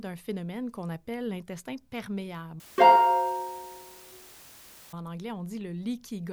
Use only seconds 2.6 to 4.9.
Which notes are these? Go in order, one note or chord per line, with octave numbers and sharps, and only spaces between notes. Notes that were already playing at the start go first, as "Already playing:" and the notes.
F#4 C5 F5 A#5